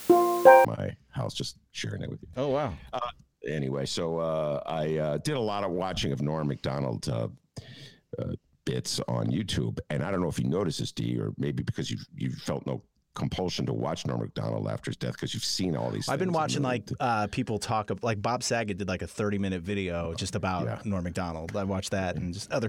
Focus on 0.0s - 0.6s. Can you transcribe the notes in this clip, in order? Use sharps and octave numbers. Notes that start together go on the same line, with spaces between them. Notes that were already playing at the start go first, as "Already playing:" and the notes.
F4
C5 G5 A#5